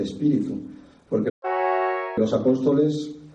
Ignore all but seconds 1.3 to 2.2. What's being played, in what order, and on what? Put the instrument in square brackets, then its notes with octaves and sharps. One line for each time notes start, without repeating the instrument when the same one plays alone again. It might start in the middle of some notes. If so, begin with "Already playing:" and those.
[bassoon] F#4 [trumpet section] A#4 E5 G#5 [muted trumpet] C#5